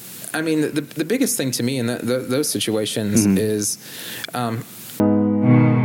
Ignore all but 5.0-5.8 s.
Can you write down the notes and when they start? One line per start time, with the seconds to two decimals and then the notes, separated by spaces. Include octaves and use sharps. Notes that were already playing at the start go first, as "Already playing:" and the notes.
Already playing: G#2 G#3 B3 D#4
5.42 B2 D#3